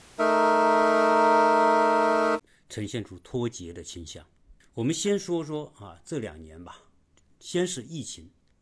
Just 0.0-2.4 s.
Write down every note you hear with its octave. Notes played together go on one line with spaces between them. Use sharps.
A3 D#4 A#4 E5